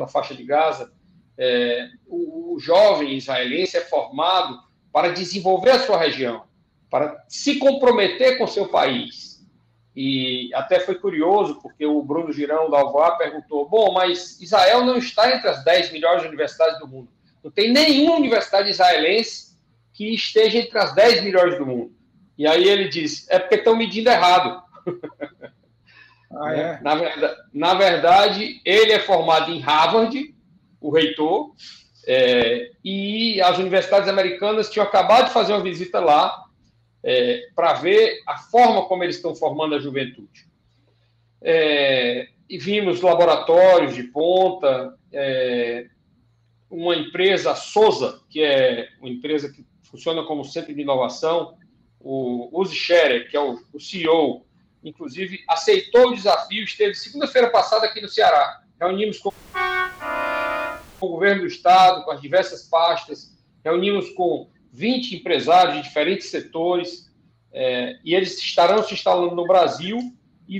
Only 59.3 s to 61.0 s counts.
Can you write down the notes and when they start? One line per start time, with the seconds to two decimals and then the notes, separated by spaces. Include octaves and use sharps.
59.55 F#4 G4 C#6
60.01 C4 D4 E4 F4 D5 D#5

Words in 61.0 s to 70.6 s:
o governo do estado, com as diversas pastas, reunimos com 20 empresários de diferentes setores, é, e eles estarão se instalando no Brasil e